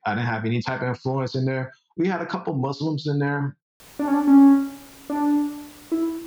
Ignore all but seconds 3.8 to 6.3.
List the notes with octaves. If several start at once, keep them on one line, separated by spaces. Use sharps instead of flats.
D4
C#4
D4
C#4
D4
E4